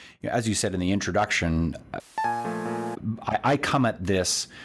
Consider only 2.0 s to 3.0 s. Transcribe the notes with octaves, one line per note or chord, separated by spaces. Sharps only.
A5
A#2 G#5
F3 A3
A#2